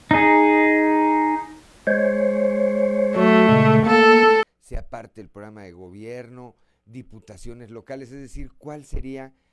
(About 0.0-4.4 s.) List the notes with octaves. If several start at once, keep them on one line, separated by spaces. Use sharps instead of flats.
D#4 G#4
G#3 C5 C#5
F#3 A3 F#4
A#2 C#3 G#3
A#3 A4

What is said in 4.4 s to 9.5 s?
sea parte del programa de gobierno, diputaciones locales, es decir, ¿cuál sería,